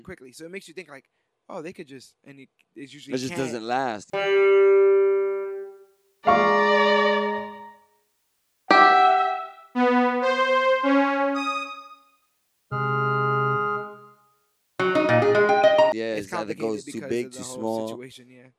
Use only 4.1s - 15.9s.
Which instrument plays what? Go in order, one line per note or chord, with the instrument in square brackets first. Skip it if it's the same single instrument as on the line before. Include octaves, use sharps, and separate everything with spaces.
[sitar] G3
[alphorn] G#3 [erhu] D5 [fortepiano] F5 C#6 [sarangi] A#5
[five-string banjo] G4 [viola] E5 [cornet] F#5
[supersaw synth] B3
C5
C#4
D#6
[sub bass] C3 [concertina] G#3 G#4 F6
[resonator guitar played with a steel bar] F#3
D#4
A#2
G#4
G#3
G5
D#5
A#5